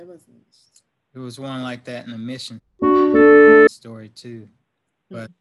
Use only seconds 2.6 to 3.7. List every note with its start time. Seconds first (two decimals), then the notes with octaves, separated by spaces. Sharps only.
2.82 D4 F#4
3.14 D4 A4
3.46 A3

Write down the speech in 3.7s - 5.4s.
story too but